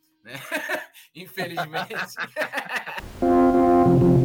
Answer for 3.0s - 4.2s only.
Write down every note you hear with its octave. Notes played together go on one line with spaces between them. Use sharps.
C4 F4
C4 F4
C3 F3
C3 F3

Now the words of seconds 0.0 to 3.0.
né, infelizmente.